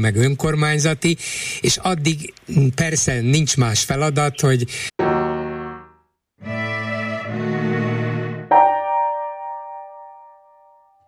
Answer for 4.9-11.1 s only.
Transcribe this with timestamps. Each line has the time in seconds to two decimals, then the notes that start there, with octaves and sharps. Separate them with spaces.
4.99 D#2 F#3
6.42 A2 D5 E5
7.29 A#2 D#3 A3 F#4
8.51 D5 G5 A#5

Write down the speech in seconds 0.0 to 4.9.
meg önkormányzati, és addig persze nincs más feladat, hogy